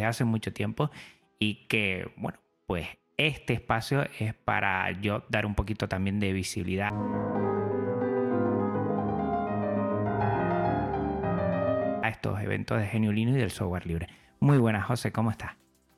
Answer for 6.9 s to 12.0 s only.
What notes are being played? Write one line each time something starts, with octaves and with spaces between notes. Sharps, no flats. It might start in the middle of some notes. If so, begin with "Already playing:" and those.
Already playing: G#2
B3
G#1
G#2
G4
G3 G#4
G3
B3
B2
B3 G4
B3
G#2 F4
G#2 G4
G#3 G#4
D#3 B4
G#3 F5
G5
D#2
G5
G#3 F5
G#3 F5
G#2 D#5
G#2 D5
G#3 D#5
G#2
C2 F5
C2 G#5
F3 D#5
C2 F5
D2 G#5
G3
D2 G5
G3
F2 D#5
F2 D5
C3 D#5
D5
C3 D#5
G#3 F5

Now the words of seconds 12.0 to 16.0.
a estos eventos de Genio Linux y del software libre. Muy buenas, José, ¿cómo estás?